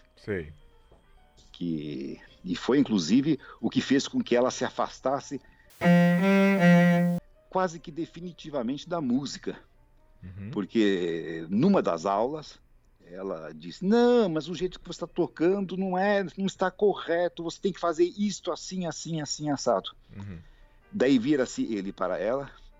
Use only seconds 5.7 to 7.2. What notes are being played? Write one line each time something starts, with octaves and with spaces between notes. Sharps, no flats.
F3
G3
F3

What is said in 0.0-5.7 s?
Sei. Que, e foi inclusive o que fez com que ela se afastasse